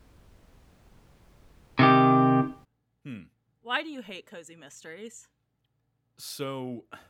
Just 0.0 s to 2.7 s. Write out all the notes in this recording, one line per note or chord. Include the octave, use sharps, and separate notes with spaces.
C3 D#3 G4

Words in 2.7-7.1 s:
Hmm. Why do you hate cozy mysteries? So,